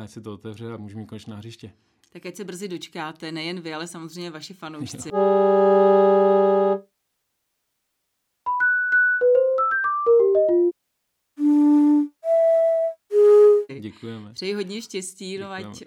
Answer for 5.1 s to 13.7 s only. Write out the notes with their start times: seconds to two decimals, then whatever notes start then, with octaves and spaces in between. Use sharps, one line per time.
5.11 G3 G#4
8.46 B5
8.60 F#6
8.92 F#6
9.21 B4
9.35 C5
9.58 E6
9.71 G6
9.84 D6
10.06 A#4
10.20 G4
10.35 D#5
10.49 F4
11.39 D4
12.24 E5
13.12 G#4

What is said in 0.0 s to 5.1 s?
ať se to otevře a můžeme konečně na hřiště tak ať se brzy dočkáte, nejen vy, ale samozřejmě vaši fanoušci.